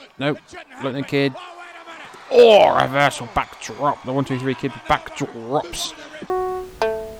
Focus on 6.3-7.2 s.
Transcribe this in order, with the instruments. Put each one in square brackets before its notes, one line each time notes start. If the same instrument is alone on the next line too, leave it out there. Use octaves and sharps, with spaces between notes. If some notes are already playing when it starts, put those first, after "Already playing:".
Already playing: [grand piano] F#4
[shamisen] A3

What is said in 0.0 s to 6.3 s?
Nope. Lightning Kid. Oh reversal back drop. The 1 2 3 Kid back drops